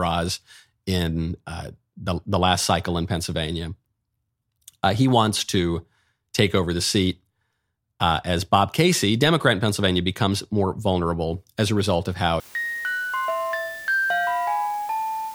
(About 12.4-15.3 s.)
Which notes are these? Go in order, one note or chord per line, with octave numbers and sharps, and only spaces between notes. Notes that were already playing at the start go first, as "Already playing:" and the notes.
A#6
F#6
C6
E5
A6
G6
F5
B5
G#5
A5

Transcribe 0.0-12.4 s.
Oz in uh, the, the last cycle in Pennsylvania. Uh, he wants to take over the seat uh, as Bob Casey, Democrat in Pennsylvania, becomes more vulnerable as a result of how